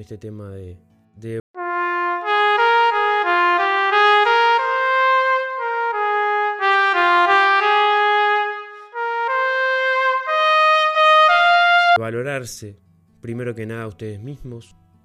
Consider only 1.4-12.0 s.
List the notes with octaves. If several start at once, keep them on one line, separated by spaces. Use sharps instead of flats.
F4
G#4
A#4
G#4
F4
G4
G#4
A#4
C5
A#4
G#4
G4
F4
G4
G#4
A#4
C5
D#5
D#5
F5